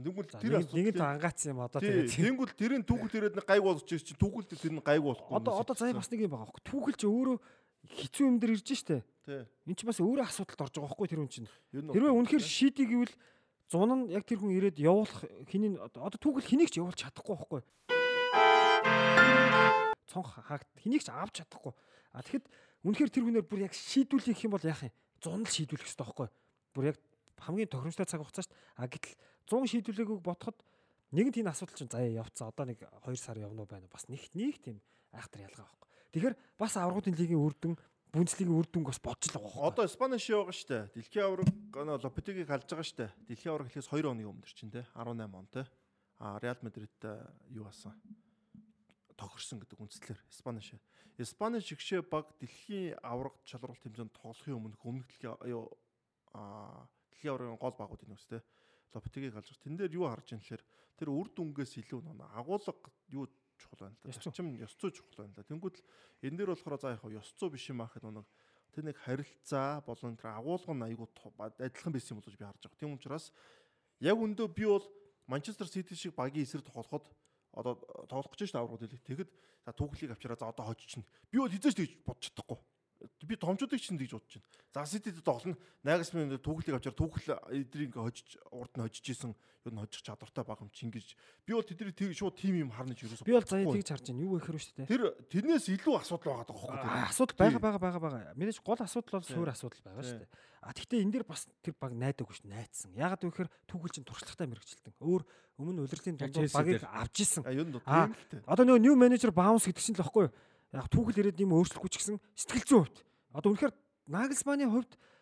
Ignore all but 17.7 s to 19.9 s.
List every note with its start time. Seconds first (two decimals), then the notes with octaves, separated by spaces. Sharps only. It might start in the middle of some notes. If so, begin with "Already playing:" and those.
17.89 B4 B5
18.33 F4 G#4 A4 E5 G5
18.83 C#3 F3 A3 A#4 C5
19.17 B3 C4 F6 A6
19.51 A4 C5 A5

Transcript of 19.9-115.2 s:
Цонх хаагт хэнийг ч авч чадахгүй. А тэгэхэд үнэхээр тэр хүнээр бүр яг шийдүүлэх юм бол яах юм? 100 л шийдүүлэх хэрэгтэй байхгүй. Бүр яг хамгийн тохиромжтой цаг хугацаа шүү дээ а гэтэл 100 шийдүүлээгүйг бодоход нэгэн тийм асуудал чинь заяа явцсан. Одоо нэг 2 сар явна уу байна бас нэг нэг тийм айхтар ялгаа байхгүй. Тэгэхээр бас аврагуудын лигийн үрдэн Бундслигийн үр дүнг бас бодж л байгаа. Одоо Спаниш байгаа штэ. Дэлхийн авраг Лопетегийг халж байгаа штэ. Дэлхийн авраг эхлээс 2 оны өмнө чинь те 18 он те. А Реал Мадридтай юу басан? тохирсон гэдэг үндслээр Спаниш. Спаниш гişээ баг дэлхийн авраг шалралт хэмжээнд тоглохын өмнө өмнөх дэлхийн юу а дэлхийн аврагын гол багууд энэ үстэй. Лопетегийг алж. Тэн дээр юу харж байгаа юм гэхээр тэр үр дүнгээс илүү нэг агуулга юу чухал байна л да. Зарчим ёс зүй чухал байна л да. Тэнгүүд л энэ дээр болохоор за яг ёс зүй биш юм аах нэг тэр нэг харилцаа болон тэр агуулга нь айгүй адилхан байсан юм болж би харж байгаа. Тийм учраас яг өндөө би бол Манчестер Сити шиг багийн эсрэг тоглоход одоо тоглох гэж шүү дээ аврагууд хэлээ. Тэгэхэд за түүхлийг авчираа за одоо хожиж чинь. Би бол хизээч тэгж бодож чадахгүй би томчуудыг чинь тэгж бодож байна. За Ситид тоглоно. Нагасмын түүхлийг авчаар түүхэл эдрийг ингээ хожиж урд нь хожиж исэн юу н хожих чадвартай баг юм чи ингэж би бол тэдний тэг шууд тим юм харна гэж юусоо би бол заяа тэгж харж байна. Юу гэхээр шүү дээ. Тэр тэрнээс илүү асуудал байгаа байхгүй юу? Асуудал байгаа байгаа байгаа байгаа. Мэдээж гол асуудал бол суур асуудал байгаа шүү дээ. А тэгвэл энэ дэр бас тэр баг найдаагүй шүү найдсан. Ягаад гэвэл түүхэл чинь туршлагатай мэрэгчлэлтэн. Өөр өмнө удирдлын дунд багийг авч исэн. А одоо нөгөө new manager bounce гэдэг чинь л баггүй юу? Яг түүхэл ирээд юм өөрчлөхгүй ч гэсэн сэтгэл зүйн хувьд одоо үнэхээр Нагelsманы хувьд